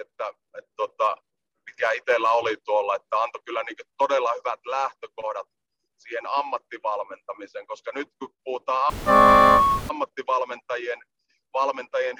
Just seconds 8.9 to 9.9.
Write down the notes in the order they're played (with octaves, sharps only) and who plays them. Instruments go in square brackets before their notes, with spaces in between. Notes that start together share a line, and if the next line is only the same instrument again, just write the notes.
[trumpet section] G#3 C4 D5 [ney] C#6